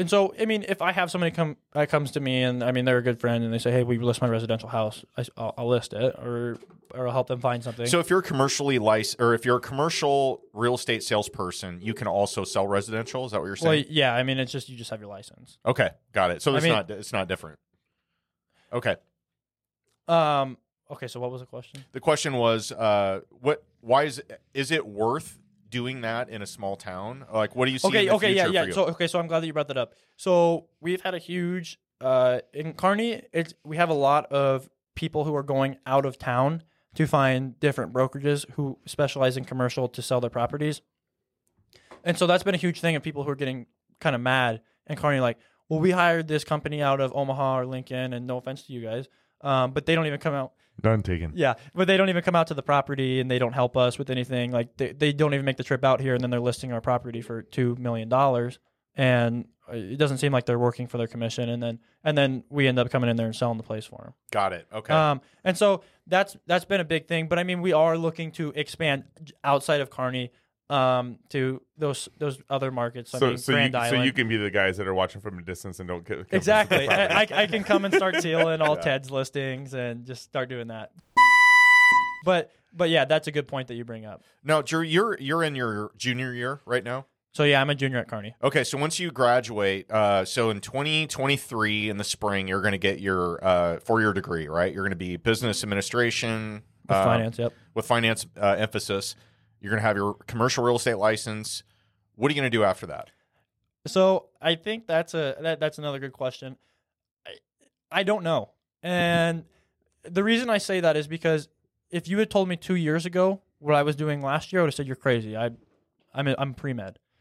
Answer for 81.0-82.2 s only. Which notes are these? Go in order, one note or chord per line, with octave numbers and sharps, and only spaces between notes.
B5